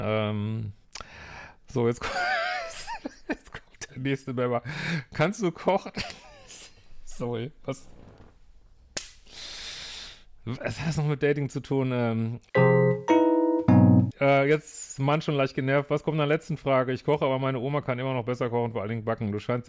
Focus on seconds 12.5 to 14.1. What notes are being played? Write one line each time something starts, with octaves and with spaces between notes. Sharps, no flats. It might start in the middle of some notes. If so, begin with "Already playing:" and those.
C3 F3 G#4 C5 B6
D#4 E4 B4 A#5
G#2 B2 F#3 B3 C4 D#4